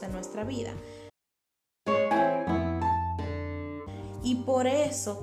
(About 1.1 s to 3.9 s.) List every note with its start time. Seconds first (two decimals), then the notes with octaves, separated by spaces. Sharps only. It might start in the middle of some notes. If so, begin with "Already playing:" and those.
1.86 G#3 C#5
2.11 E3 C4 E4 C#5 G#5
2.47 F2 B3 E4
2.81 A5
3.19 D3